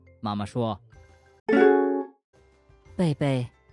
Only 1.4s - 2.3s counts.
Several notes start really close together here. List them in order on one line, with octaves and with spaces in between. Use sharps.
A4 C#4 F#4 G#4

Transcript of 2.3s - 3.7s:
：“贝贝，